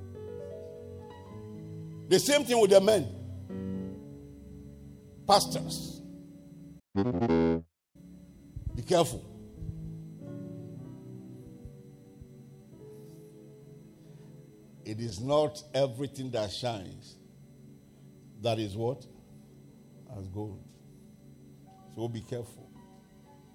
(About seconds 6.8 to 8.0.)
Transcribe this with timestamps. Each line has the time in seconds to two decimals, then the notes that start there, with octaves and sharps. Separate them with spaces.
6.96 G2
7.04 B2
7.12 F2
7.20 A#2
7.28 E2